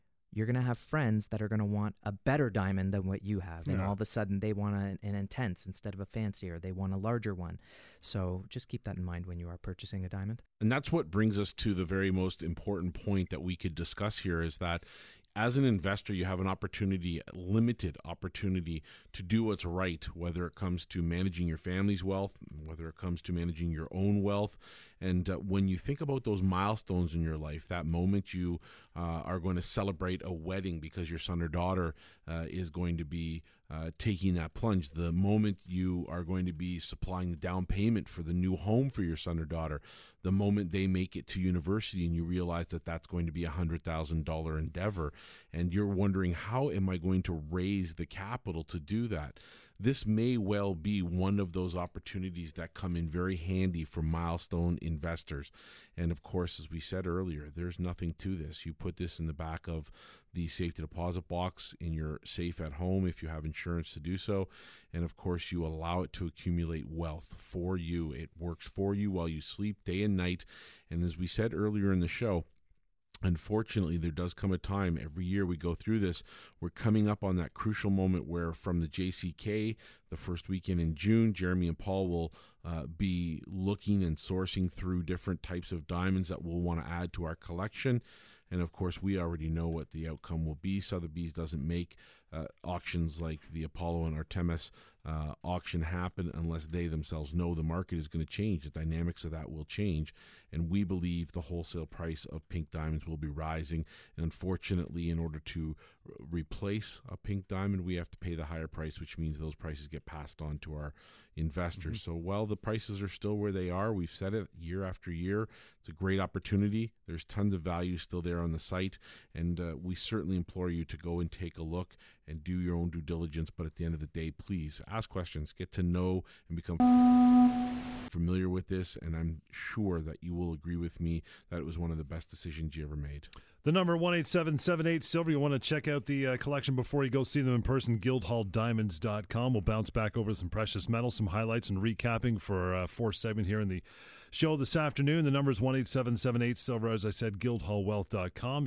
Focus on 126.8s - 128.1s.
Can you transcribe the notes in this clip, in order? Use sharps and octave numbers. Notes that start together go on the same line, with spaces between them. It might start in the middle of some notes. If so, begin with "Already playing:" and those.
Already playing: B3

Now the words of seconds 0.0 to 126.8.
you're going to have friends that are going to want a better diamond than what you have. And yeah. all of a sudden they want an intense instead of a fancier. They want a larger one. So just keep that in mind when you are purchasing a diamond. And that's what brings us to the very most important point that we could discuss here is that as an investor, you have an opportunity, limited opportunity to do what's right, whether it comes to managing your family's wealth, whether it comes to managing your own wealth. And uh, when you think about those milestones in your life, that moment you uh, are going to celebrate a wedding because your son or daughter uh, is going to be uh, taking that plunge, the moment you are going to be supplying the down payment for the new home for your son or daughter, the moment they make it to university and you realize that that's going to be a hundred thousand dollar endeavor, and you're wondering how am I going to raise the capital to do that? This may well be one of those opportunities that come in very handy for milestone investors. And of course, as we said earlier, there's nothing to this. You put this in the back of the safety deposit box in your safe at home if you have insurance to do so. And of course, you allow it to accumulate wealth for you. It works for you while you sleep day and night. And as we said earlier in the show, Unfortunately, there does come a time every year we go through this. We're coming up on that crucial moment where, from the JCK, the first weekend in June, Jeremy and Paul will uh, be looking and sourcing through different types of diamonds that we'll want to add to our collection. And of course, we already know what the outcome will be. Sotheby's doesn't make uh, auctions like the Apollo and Artemis uh, auction happen unless they themselves know the market is going to change. The dynamics of that will change. And we believe the wholesale price of pink diamonds will be rising. And unfortunately, in order to replace a pink diamond, we have to pay the higher price, which means those prices get passed on to our investors. Mm-hmm. So while the prices are still where they are, we've said it year after year, it's a great opportunity. There's tons of value still there on the site. And uh, we certainly implore you to go and take a look and do your own due diligence. But at the end of the day, please ask questions, get to know and become